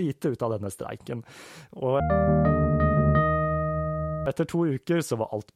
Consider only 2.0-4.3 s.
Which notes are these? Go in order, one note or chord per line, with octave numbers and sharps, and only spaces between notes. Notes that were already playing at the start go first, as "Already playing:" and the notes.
Already playing: D#2 D#3 F5
G3 D5
D#2
D3 D#5
D2
G#3 D#5
D2
D#3 D#5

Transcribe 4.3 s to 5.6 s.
etter to uker så var alt